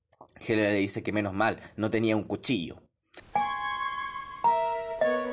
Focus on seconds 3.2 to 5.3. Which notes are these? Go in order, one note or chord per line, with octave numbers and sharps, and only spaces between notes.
G#5 C6 C#6 G#6
A#4 E5 A#5
B3 A#4 C#5 D#5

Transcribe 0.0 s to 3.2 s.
Helen le dice que menos mal, no tenía un cuchillo.